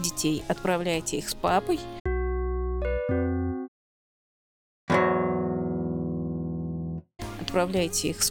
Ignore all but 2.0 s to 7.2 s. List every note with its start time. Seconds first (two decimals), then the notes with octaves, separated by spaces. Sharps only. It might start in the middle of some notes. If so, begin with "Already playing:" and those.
2.06 B1 F#4
2.82 B4 D5
3.09 F2 C4 F#4
4.90 E2 G#2 F#3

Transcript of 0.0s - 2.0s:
детей, отправляйте их с папой,